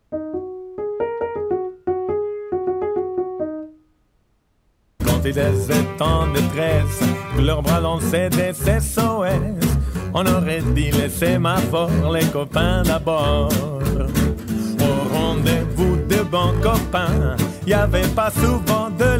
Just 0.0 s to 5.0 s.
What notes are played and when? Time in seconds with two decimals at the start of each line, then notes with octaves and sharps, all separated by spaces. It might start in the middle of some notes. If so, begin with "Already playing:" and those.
0.12 D#4
0.34 F#4
0.78 G#4
1.00 A#4
1.21 A#4
1.36 G#4
1.51 F#4
1.87 F#4
2.09 G#4
2.52 F#4
2.67 F#4
2.82 G#4
2.96 F#4
3.18 F#4
3.40 D#4